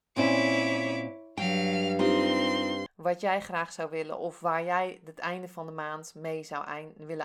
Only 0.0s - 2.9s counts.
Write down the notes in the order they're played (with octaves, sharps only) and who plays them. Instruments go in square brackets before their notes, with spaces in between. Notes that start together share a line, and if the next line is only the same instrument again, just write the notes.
[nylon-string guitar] A#2 C4 C#4 [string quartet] E4 C#5 [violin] D6 B6
[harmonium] G2 [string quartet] F#3 [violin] F5 F6 [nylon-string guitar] G5
[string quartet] C4 [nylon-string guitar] D#4 F4 G4 [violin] C6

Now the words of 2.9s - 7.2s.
wat jij graag zou willen of waar jij het einde van de maand mee zou willen